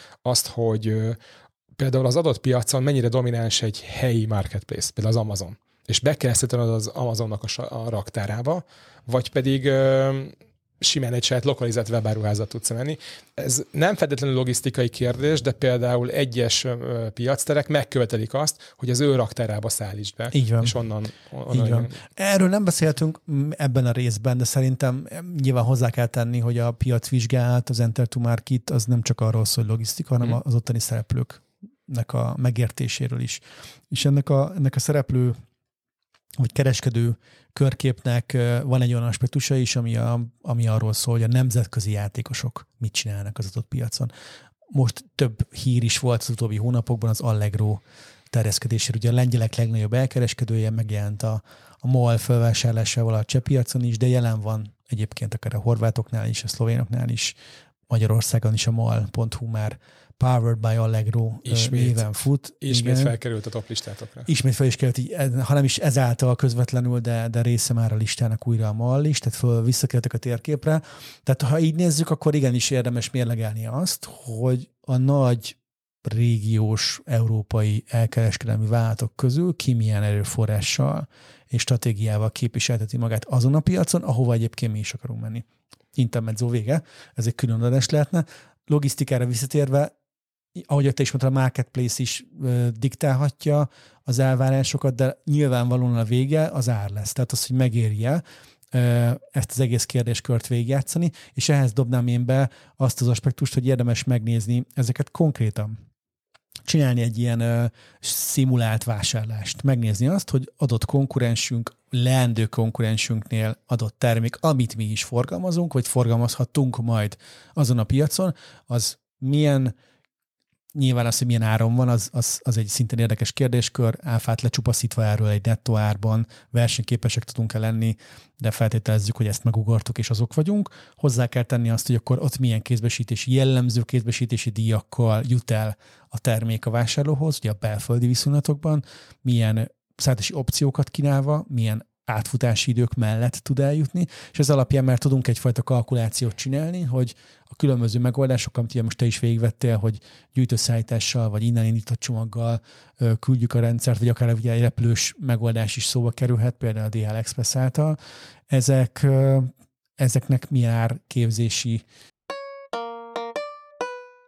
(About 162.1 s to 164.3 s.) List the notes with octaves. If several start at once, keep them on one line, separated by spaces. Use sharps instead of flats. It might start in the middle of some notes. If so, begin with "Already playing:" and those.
C#5
A#3
A#3
D5
B4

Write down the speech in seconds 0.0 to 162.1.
azt, hogy például az adott piacon mennyire domináns egy helyi marketplace, például az Amazon és be kell az Amazonnak a, raktárába, vagy pedig simán egy saját lokalizált webáruházat tudsz menni. Ez nem feltétlenül logisztikai kérdés, de például egyes piacterek megkövetelik azt, hogy az ő raktárába szállítsd be. Így van. És onnan, onnan Így van. Erről nem beszéltünk ebben a részben, de szerintem nyilván hozzá kell tenni, hogy a piacvizsgálat, az Enter to Market az nem csak arról szól, hogy logisztika, hanem hmm. az ottani szereplőknek a megértéséről is. És ennek a, ennek a szereplő vagy kereskedő körképnek van egy olyan aspektusa is, ami, a, ami arról szól, hogy a nemzetközi játékosok mit csinálnak az adott piacon. Most több hír is volt az utóbbi hónapokban az Allegro terjeszkedésére. Ugye a lengyelek legnagyobb elkereskedője megjelent a, a MOL felvásárlásával a cseh is, de jelen van egyébként akár a horvátoknál is, a szlovénoknál is, Magyarországon is a mol.hu már Powered by Allegro ismét, néven fut. Ismét igen. felkerült a top listátokra. Ismét fel is került, így, ha nem is ezáltal közvetlenül, de, de része már a listának újra a MAL is, tehát föl visszakerültek a térképre. Tehát ha így nézzük, akkor igenis érdemes mérlegelni azt, hogy a nagy régiós európai elkereskedelmi vállalatok közül ki milyen erőforrással és stratégiával képviselteti magát azon a piacon, ahova egyébként mi is akarunk menni. Intermezzo vége, ez egy külön adás lehetne. Logisztikára visszatérve, ahogy te is mondtad, a marketplace is ö, diktálhatja az elvárásokat, de nyilvánvalóan a vége az ár lesz. Tehát az, hogy megérje ezt az egész kérdéskört végigjátszani, és ehhez dobnám én be azt az aspektust, hogy érdemes megnézni ezeket konkrétan csinálni egy ilyen ö, szimulált vásárlást, megnézni azt, hogy adott konkurensünk, leendő konkurensünknél adott termék, amit mi is forgalmazunk, vagy forgalmazhatunk majd azon a piacon, az milyen Nyilván az, hogy milyen áron van, az, az, az egy szintén érdekes kérdéskör. Áfát lecsupaszítva erről egy nettó árban versenyképesek tudunk-e lenni, de feltételezzük, hogy ezt megugortuk, és azok vagyunk. Hozzá kell tenni azt, hogy akkor ott milyen kézbesítési jellemző kézbesítési díjakkal jut el a termék a vásárlóhoz, ugye a belföldi viszonylatokban, milyen szállítási opciókat kínálva, milyen átfutási idők mellett tud eljutni, és ez alapján már tudunk egyfajta kalkulációt csinálni, hogy a különböző megoldások, amit most te is végigvettél, hogy gyűjtőszállítással, vagy innen indított csomaggal küldjük a rendszert, vagy akár ugye egy repülős megoldás is szóba kerülhet, például a DHL Express által, ezek, ezeknek milyen árképzési